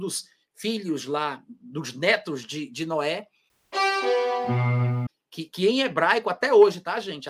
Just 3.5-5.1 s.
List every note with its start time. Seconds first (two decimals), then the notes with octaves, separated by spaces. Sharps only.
3.74 G4
4.04 B3
4.45 B2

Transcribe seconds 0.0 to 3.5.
dos filhos lá, dos netos de, de Noé,